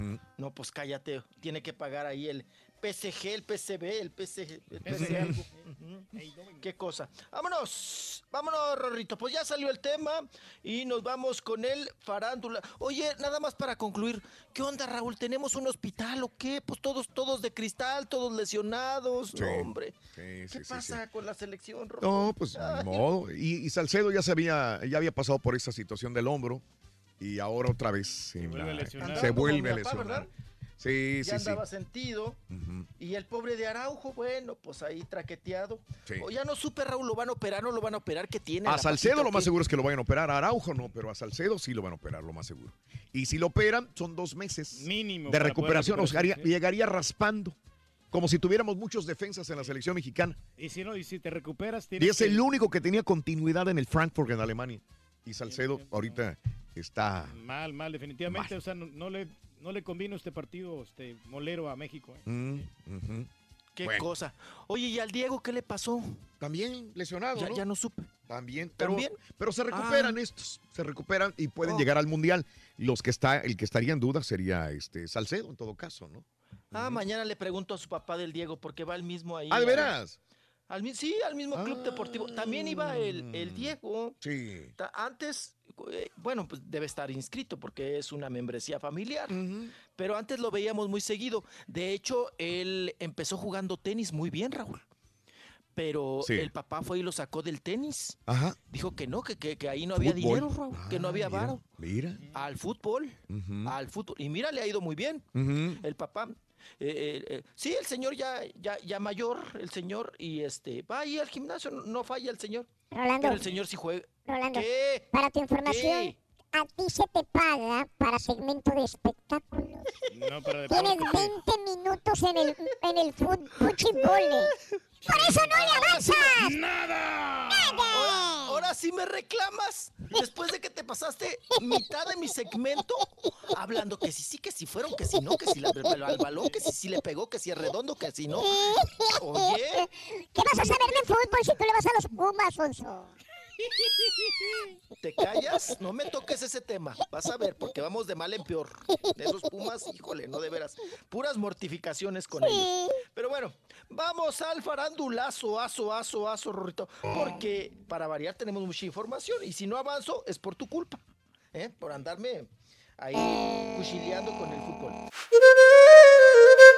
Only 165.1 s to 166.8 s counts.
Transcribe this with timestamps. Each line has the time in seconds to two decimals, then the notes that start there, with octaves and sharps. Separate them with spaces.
165.32 A#4
165.41 C5
165.56 C5
165.71 C#5
165.87 D#5
166.03 C#5
166.19 C5
166.34 A#4
166.47 C5
166.57 C5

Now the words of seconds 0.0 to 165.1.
No, pues cállate. Tiene que pagar ahí el PSG, el PCB, el PSG, el PC algo. Qué cosa. Vámonos, vámonos, Rorrito. Pues ya salió el tema y nos vamos con el farándula. Oye, nada más para concluir, ¿qué onda, Raúl? ¿Tenemos un hospital o qué? Pues todos, todos de cristal, todos lesionados. Sí. No, hombre. Sí, sí, ¿Qué sí, pasa sí. con la selección, Rorro? No, pues ni modo. Y, y Salcedo ya se había, ya había pasado por esa situación del hombro y ahora otra vez en vuelve a lesionar. se vuelve a lesionar. Sí, ya sí, sí. andaba sentido. Y el pobre de Araujo, bueno, pues ahí traqueteado. Sí. O ya no supe, Raúl, ¿lo van a operar o no lo van a operar? ¿Qué tiene? A Salcedo patita lo más seguro es que lo vayan a operar, a Araujo no, pero a Salcedo sí lo van a operar, lo más seguro. Y si lo operan, son dos meses Mínimo de recuperación, poder o sea, haría- recuperarse. llegaría raspando, como si tuviéramos muchos defensas en la selección mexicana. Y si no, y si te recuperas, Y tienes es que- el único que tenía continuidad en el Frankfurt en Alemania. Y Salcedo ahorita está... Mal, mal, definitivamente. O sea, no, no le, no le convino este partido este molero a México. ¿eh? Mm. Qué Bueno. cosa. Oye, ¿y al Diego qué le pasó? También lesionado, Ya, ¿no? ya no supe. También, pero, ¿También? pero se recuperan Ah. estos, se recuperan y pueden Oh. llegar al mundial. Los que está, el que estaría en duda sería este Salcedo en todo caso, ¿no? Ah, mañana le pregunto a su papá del Diego porque va el mismo ahí. Ah, ¿de al- veras? Al, sí, al mismo club deportivo. También iba el, el Diego. Sí. Antes, eh, bueno, pues debe estar inscrito porque es una membresía familiar. Pero antes lo veíamos muy seguido. De hecho, él empezó jugando tenis muy bien, Raúl. Pero Sí. el papá fue y lo sacó del tenis. Ajá. Dijo que no, que, que, que ahí no había Fútbol. dinero, Raúl, que no Ah, había varo. Mira. Al fútbol, al fútbol. Y mira, le ha ido muy bien. El papá. Eh, eh, eh, sí, el señor ya, ya, ya mayor, el señor, y este, va ahí al gimnasio, no, no falla el señor. Rolando. Pero el señor sí juega. Rolando, ¿Qué? para tu información, ¿Qué? A ti se te paga para segmento de espectáculos. No, para Tienes deporte, 20 minutos en el, en el fútbol. Por eso no le avanzas. ¡Nada! Ahora, ahora sí me reclamas. Después de que te pasaste mitad de mi segmento hablando que si sí, que si fueron, que si no, que si la, al balón, que si sí le pegó, que si es redondo, que si no. Oye, ¿Qué vas a saber de fútbol si tú le vas a los Pumas, Sonso? ¿Te callas? No me toques ese tema. Vas a ver, porque vamos de mal en peor. De esos Pumas, híjole, no de veras. Puras mortificaciones con ellos. Pero bueno, vamos al farandulazo, aso, aso, aso, Rorrito. Porque para variar tenemos mucha información. Y si no avanzo, es por tu culpa. ¿eh? Por andarme ahí cuchileando con el fútbol.